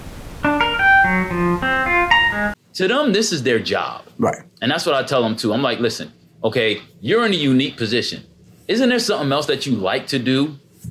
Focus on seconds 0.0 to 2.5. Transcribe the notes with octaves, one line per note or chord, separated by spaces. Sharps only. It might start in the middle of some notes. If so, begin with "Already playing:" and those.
D4
A#4
G5
F#3
F3
C4
F4
A#5
G#3